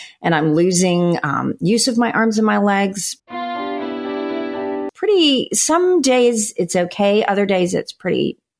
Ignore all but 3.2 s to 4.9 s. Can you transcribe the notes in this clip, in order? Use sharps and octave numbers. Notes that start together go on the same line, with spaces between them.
B3 F4
D4 G4
B3 E4
D4 G4
B3
D4 G4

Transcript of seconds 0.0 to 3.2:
and I'm losing um, use of my arms and my legs.